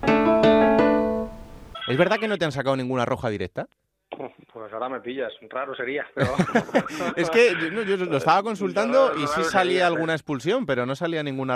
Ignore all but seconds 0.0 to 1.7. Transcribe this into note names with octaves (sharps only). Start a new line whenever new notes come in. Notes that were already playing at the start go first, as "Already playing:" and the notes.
C#4
A3 D4
E4
A3 D4
C#4
D4 B4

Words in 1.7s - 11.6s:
¿Es verdad que no te han sacado ninguna roja directa? Pues ahora me pillas, raro sería, pero... es que yo, lo estaba consultando y sí salía alguna expulsión, pero no salía ninguna